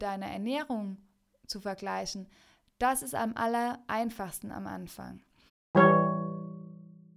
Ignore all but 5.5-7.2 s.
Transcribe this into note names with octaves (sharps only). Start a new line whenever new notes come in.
E3 G3 C#5